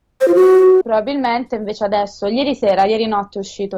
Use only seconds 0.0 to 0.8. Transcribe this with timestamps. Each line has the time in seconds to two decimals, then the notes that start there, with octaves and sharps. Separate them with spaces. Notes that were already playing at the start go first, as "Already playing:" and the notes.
0.21 C5
0.28 F4
0.35 F#4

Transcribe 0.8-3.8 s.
probabilmente, invece adesso, ieri sera, ieri notte è uscito